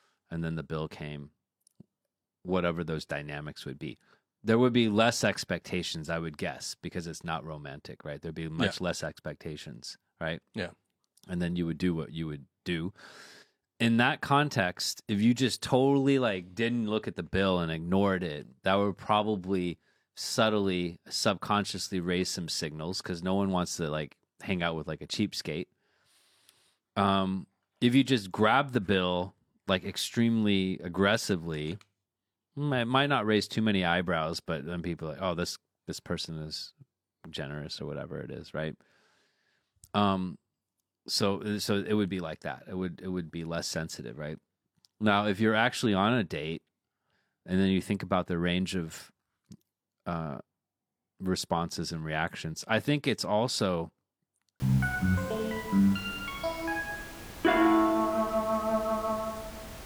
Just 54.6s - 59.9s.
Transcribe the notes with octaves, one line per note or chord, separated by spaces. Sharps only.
C2
F#5
F#2
C5
A3
B5
G2
F6
C#6
E4
G#5
A3 E4 F#4 F5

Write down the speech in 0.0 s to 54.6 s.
and then the bill came, whatever those dynamics would be. There would be less expectations, I would guess, because it's not romantic, right? There'd be much less expectations, right? yeah, And then you would do what you would do. In that context, if you just totally like didn't look at the bill and ignored it, that would probably subtly, subconsciously raise some signals because no one wants to like hang out with like a cheapskate. Um, if you just grab the bill like extremely aggressively, it might not raise too many eyebrows, but then people are like, oh, this this person is generous or whatever it is, right? Um, so so it would be like that. It would it would be less sensitive, right? Now, if you're actually on a date, and then you think about the range of uh, responses and reactions, I think it's also